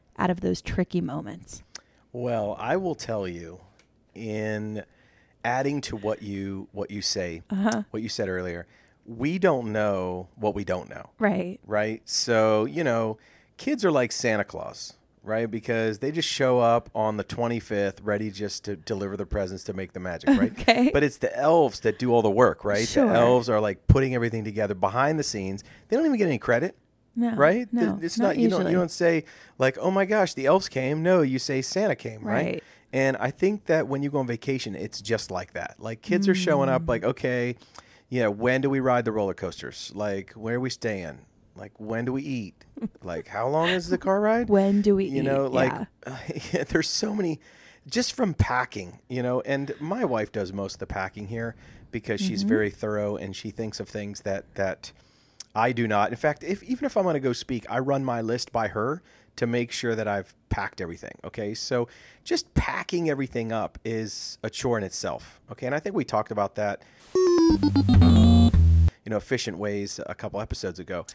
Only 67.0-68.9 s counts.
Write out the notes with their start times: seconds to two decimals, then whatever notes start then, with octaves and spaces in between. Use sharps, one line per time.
67.15 F#4
67.27 F4
67.38 E4
67.50 G2 D#4
67.63 D4
67.76 C#4
67.89 B3
67.93 F#2
68.01 F2 B3
68.09 A#3
68.16 A3
68.24 A#3
68.54 E2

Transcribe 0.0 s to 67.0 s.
out of those tricky moments? Well, I will tell you, in adding to what you what you say, Uh-huh. what you said earlier, we don't know what we don't know, Right. right? So you know, kids are like Santa Claus, right? Because they just show up on the twenty fifth, ready just to deliver the presents to make the magic, right? Okay. But it's the elves that do all the work, right? Sure. The elves are like putting everything together behind the scenes. They don't even get any credit. No. right? No. It's not, you don't you don't say like, "Oh my gosh, the elves came." No, you say Santa came, right? Right. And I think that when you go on vacation, it's just like that. Like kids are showing up mm. like, "Okay, yeah, when do we ride the roller coasters? Like, where are we staying? Like, when do we eat? like, how long is the car ride? When do we you eat? know, like Yeah. there's so many just from packing, you know, and my wife does most of the packing here because she's Mm-hmm. very thorough and she thinks of things that that I do not. In fact, if even if I'm going to go speak, I run my list by her to make sure that I've packed everything. Okay, so just packing everything up is a chore in itself. Okay, and I think we talked about that,